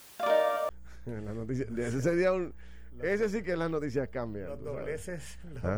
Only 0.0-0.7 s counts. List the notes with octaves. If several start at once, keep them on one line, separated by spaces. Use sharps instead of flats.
D#4 A#4 D5 F5